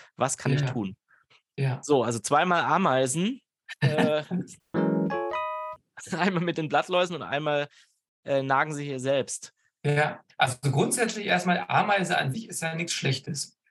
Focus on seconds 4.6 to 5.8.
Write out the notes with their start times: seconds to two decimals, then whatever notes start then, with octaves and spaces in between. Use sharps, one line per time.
4.74 E3 F#3 G#3 C#4 A#4
5.10 F4 A4 C#5 G#5
5.31 D#5 B5 D#6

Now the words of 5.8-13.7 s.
einmal mit den Blattläusen und einmal äh, nagen sie hier selbst. Ja, also grundsätzlich erstmal Ameise an sich ist ja nichts Schlechtes.